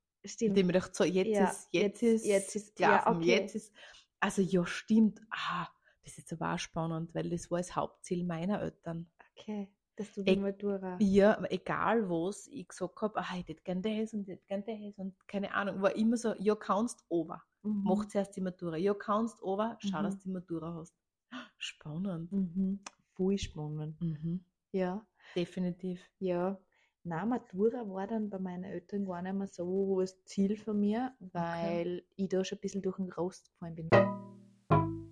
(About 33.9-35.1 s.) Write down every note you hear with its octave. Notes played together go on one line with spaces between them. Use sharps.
A#2 G3 D#5 B5
G#1 E4